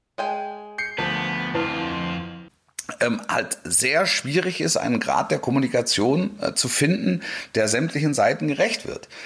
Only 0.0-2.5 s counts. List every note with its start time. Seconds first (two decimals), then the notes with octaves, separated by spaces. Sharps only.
0.18 G#3 G5 G#5
0.78 G6 C7 C#7
0.98 D2 F3 B3 A#4 A5
1.55 F2 E4 F4 B4 A5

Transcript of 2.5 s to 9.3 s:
ähm, halt sehr schwierig ist, einen Grad der Kommunikation äh, zu finden, der sämtlichen Seiten gerecht wird.